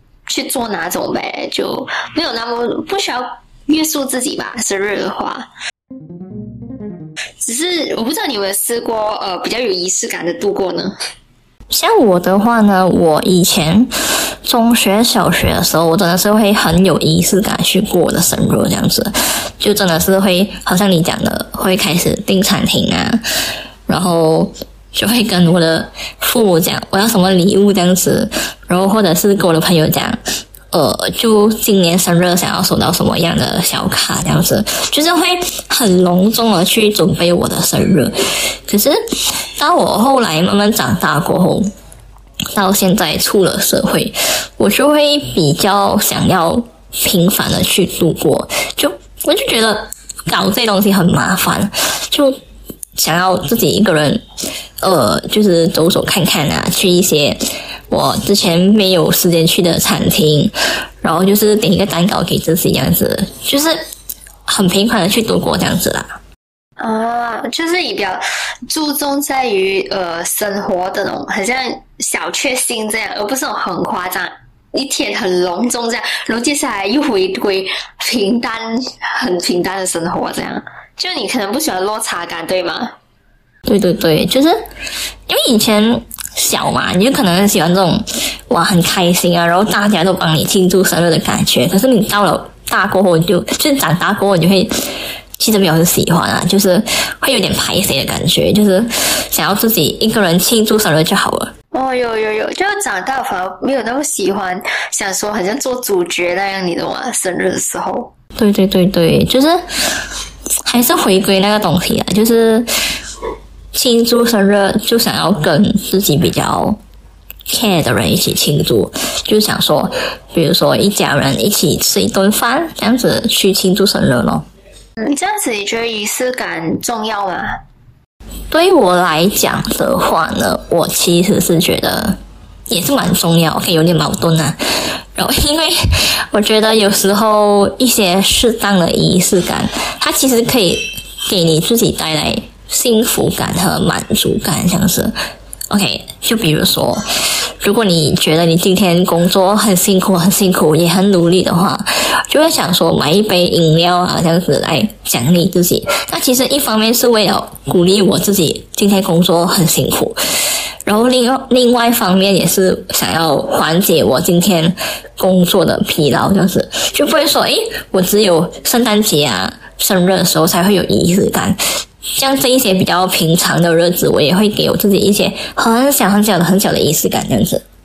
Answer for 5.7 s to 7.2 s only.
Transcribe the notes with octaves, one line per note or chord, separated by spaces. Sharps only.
C4
D#3
F3
F#3
C2 A#2 G#3
A#3
C4
G#3
F3
D#3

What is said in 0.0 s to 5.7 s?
去做哪种呗，就没有那么不需要。约束自己吧，生日的话，